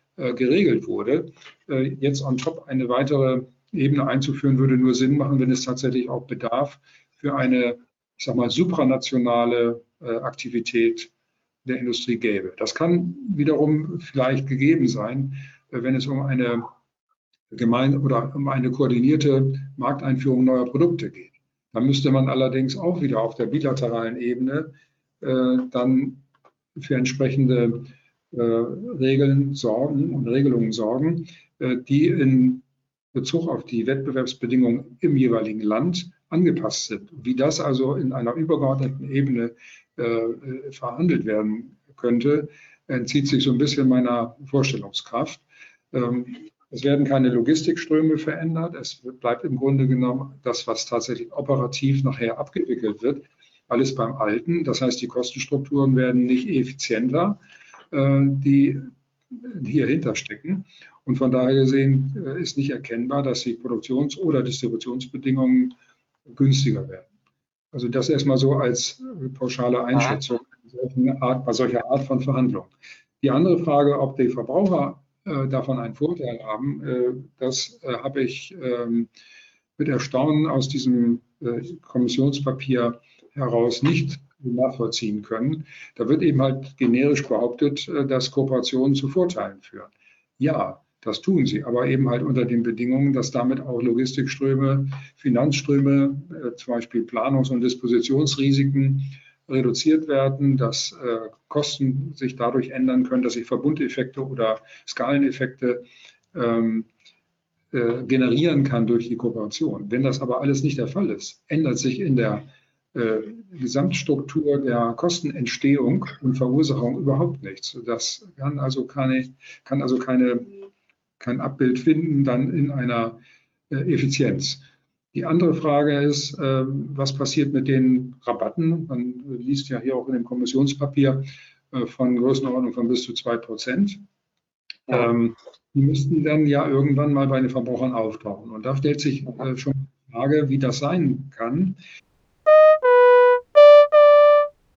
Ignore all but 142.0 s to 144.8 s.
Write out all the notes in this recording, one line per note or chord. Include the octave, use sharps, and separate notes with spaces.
D#5
B4
D5
D5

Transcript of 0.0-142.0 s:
geregelt wurde. Jetzt on top eine weitere Ebene einzuführen, würde nur Sinn machen, wenn es tatsächlich auch Bedarf für eine, ich sag mal, supranationale Aktivität der Industrie gäbe. Das kann wiederum vielleicht gegeben sein, äh, wenn es um eine gemein oder um eine koordinierte Markteinführung neuer Produkte geht. Da müsste man allerdings auch wieder auf der bilateralen Ebene äh, dann für entsprechende äh, Regeln sorgen und Regelungen sorgen, äh, die in Bezug auf die Wettbewerbsbedingungen im jeweiligen Land angepasst sind. Wie das also in einer übergeordneten Ebene äh, verhandelt werden könnte, entzieht sich so ein bisschen meiner Vorstellungskraft. Ähm, es werden keine Logistikströme verändert. Es bleibt im Grunde genommen das, was tatsächlich operativ nachher abgewickelt wird, alles beim Alten. Das heißt, die Kostenstrukturen werden nicht effizienter, äh, die hier hinterstecken. Und von daher gesehen äh, ist nicht erkennbar, dass die Produktions- oder Distributionsbedingungen günstiger werden. Also das erstmal so als pauschale Einschätzung Art, bei solcher Art von Verhandlungen. Die andere Frage, ob die Verbraucher äh, davon einen Vorteil haben, äh, das äh, habe ich ähm, mit Erstaunen aus diesem äh, Kommissionspapier heraus nicht nachvollziehen können. Da wird eben halt generisch behauptet, äh, dass Kooperationen zu Vorteilen führen. Ja, das tun sie, aber eben halt unter den Bedingungen, dass damit auch Logistikströme, Finanzströme, äh, zum Beispiel Planungs- und Dispositionsrisiken reduziert werden, dass äh, Kosten sich dadurch ändern können, dass sich Verbundeffekte oder Skaleneffekte ähm, äh, generieren kann durch die Kooperation. Wenn das aber alles nicht der Fall ist, ändert sich in der äh, Gesamtstruktur der Kostenentstehung und Verursachung überhaupt nichts. Das kann also keine, kann also keine kein Abbild finden, dann in einer äh, Effizienz. Die andere Frage ist, äh, was passiert mit den Rabatten? Man liest ja hier auch in dem Kommissionspapier äh, von Größenordnung von bis zu zwei Prozent. Ja. Ähm, die müssten dann ja irgendwann mal bei den Verbrauchern auftauchen. Und da stellt sich schon die Frage, wie das sein kann,